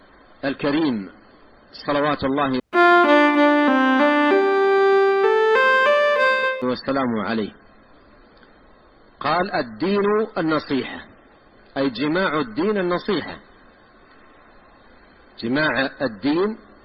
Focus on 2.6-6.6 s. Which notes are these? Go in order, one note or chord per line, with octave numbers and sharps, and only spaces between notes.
F4
D4
D4
C4
D4
G4
A4
C5
D5
C5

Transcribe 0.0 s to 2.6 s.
الكريم صلوات الله